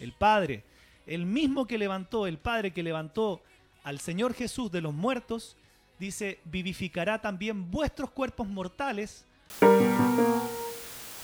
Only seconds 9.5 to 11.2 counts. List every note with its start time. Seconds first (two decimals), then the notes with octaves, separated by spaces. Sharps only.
9.62 G3 A#4
9.80 B2
9.99 B2
10.18 A#3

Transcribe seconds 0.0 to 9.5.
El Padre. El mismo que levantó, el Padre que levantó al Señor Jesús de los muertos, dice, vivificará también vuestros cuerpos mortales